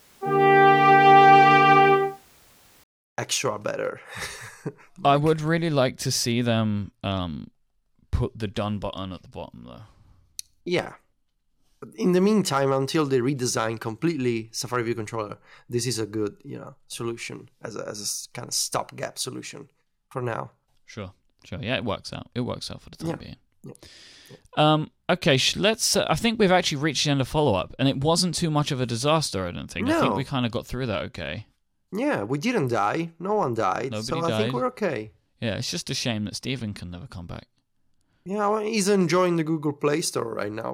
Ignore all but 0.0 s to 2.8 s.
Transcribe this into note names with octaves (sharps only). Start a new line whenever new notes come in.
D3 A#3 G4